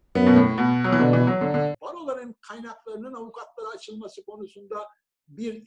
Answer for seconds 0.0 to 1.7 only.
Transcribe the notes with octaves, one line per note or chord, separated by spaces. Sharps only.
F#2 B3
B2
A2
B2
F#3
E3
B2 D3
E3
F#3
D3
D3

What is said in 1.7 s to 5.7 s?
baroların kaynaklarının avukatlara açılması konusunda bir